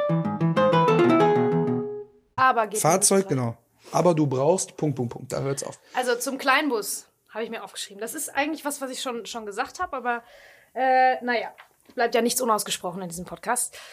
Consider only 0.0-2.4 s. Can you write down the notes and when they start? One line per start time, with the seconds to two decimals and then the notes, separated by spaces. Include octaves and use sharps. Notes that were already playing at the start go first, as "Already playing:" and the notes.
Already playing: D5
0.09 E3
0.25 G#2
0.41 E3
0.56 G#2 C5
0.72 E3 B4
0.88 E2 A4
0.99 F4
1.04 B2
1.10 E4
1.19 E2 G#4
1.35 B2
1.52 E2
1.67 B2